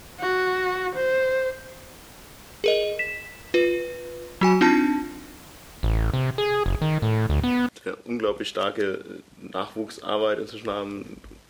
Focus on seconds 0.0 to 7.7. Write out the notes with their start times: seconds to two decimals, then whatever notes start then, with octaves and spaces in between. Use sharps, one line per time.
0.20 F#4
0.96 C5
2.64 G#4 A#4 D#5
2.99 B6 E7
3.54 F4 B4
4.41 F#3 F#4 G#5
4.61 C4 D4 D#4 F4 A5
5.83 A1
6.14 C3
6.38 G#4
6.66 F#1
6.81 D#3
7.02 A2
7.29 D2
7.43 B3